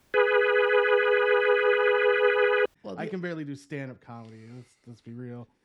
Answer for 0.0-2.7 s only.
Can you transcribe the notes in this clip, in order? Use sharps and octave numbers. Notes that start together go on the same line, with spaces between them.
G#4 B4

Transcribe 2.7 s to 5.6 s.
Well, I can barely do stand up comedy. Let's let's be real.